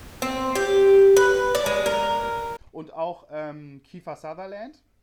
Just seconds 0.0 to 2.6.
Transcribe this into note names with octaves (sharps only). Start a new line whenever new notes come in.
C4
G4
B4
D5
G#3
A#4